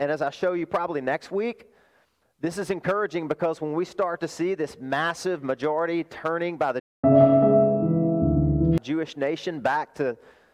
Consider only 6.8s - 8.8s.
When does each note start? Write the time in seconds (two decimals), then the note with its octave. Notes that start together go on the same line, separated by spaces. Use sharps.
7.03 C#3 E5
7.12 D5
7.21 E5
7.42 G#3 E5
7.82 E3
8.21 D2
8.60 E3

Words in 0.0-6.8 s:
And as I show you probably next week, this is encouraging because when we start to see this massive majority turning by the